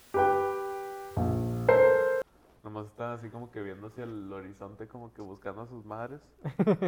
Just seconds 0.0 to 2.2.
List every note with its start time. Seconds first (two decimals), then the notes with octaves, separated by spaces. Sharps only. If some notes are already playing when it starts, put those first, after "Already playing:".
0.14 G4 B4 G5
1.16 A#1
1.68 A4 A#4 C5 C7